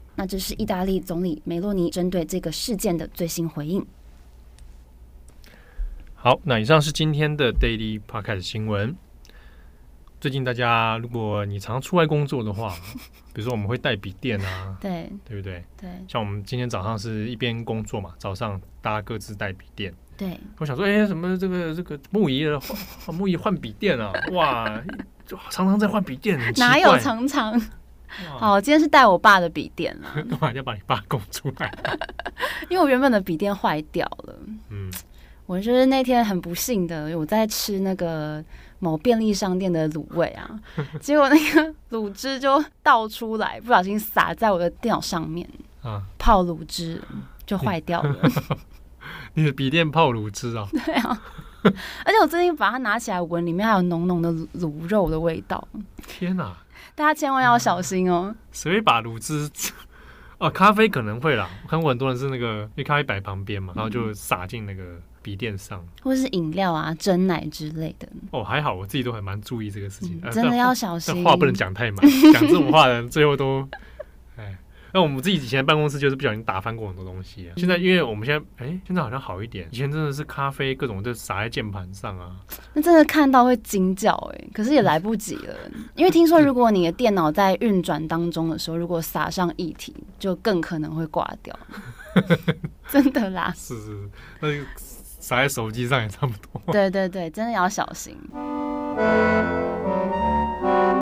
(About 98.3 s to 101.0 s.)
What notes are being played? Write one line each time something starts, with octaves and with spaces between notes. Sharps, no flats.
B3 D4
F2 A3 A4 B4 E5
F2
F#3 G3
D2 A#5
G3 C4 F#4